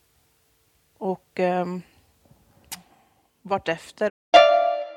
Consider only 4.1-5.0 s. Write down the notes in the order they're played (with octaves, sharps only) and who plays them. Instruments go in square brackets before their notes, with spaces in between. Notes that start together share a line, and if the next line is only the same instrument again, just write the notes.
[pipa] D5 E5 F5